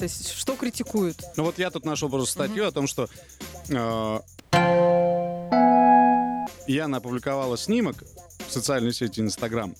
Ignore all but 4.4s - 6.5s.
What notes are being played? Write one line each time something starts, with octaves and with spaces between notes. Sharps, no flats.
F3 G5
B3 E5 F#5 G#5